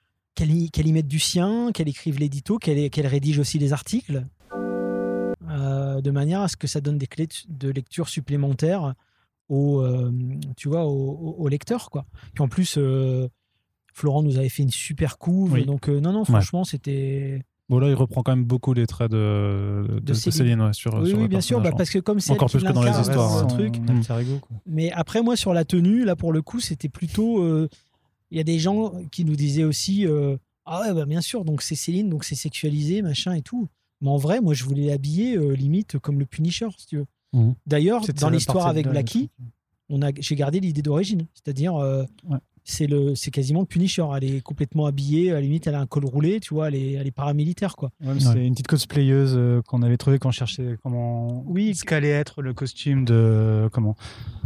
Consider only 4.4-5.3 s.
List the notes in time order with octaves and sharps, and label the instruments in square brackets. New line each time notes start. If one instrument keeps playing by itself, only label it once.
[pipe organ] F#3 A#3 D4 G4 B4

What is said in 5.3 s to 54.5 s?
euh, de manière à ce que ça donne des clés de lecture supplémentaires aux, euh, tu vois, aux lecteurs, quoi. Puis en plus. euh, Florent nous avait fait une super couve, Oui. donc euh, non, non, franchement, c'était. Bon là il reprend quand même beaucoup les traits de, de, de Céline. Céline, ouais, sur, Oui, sur oui, bien sûr, bah, parce que comme c'est Encore plus que dans les histoires, un hein. truc. Ego, quoi. Mais après, moi, sur la tenue, là, pour le coup, c'était plutôt. euh, Il y a des gens qui nous disaient aussi euh, Ah ouais, bah, bien sûr, donc c'est Céline, donc c'est sexualisé, machin et tout. Mais en vrai, moi, je voulais l'habiller euh, limite comme le Punisher, si tu veux. Mhm. D'ailleurs, dans l'histoire avec Blackie, truc. on a, j'ai gardé l'idée d'origine. C'est-à-dire, euh, Ouais. C'est, le, c'est quasiment le Punisher. Elle est complètement habillée, à la limite, elle a un col roulé, tu vois, elle est, elle est paramilitaire, quoi. Ouais, C'est une petite cosplayeuse euh, qu'on avait trouvée quand on cherchait comment Oui. ce qu'allait être le costume de comment